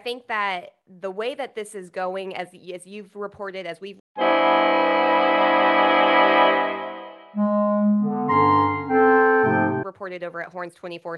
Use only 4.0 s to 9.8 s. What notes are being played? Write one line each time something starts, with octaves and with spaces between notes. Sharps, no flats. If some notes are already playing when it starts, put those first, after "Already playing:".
G2 B3 E4 C5 D#5 G#5
G#3
D3 B3
G2 D3 C#4 A#5 C6
C4 A4 G5
G#2 C3 F3 A3 A#3 G5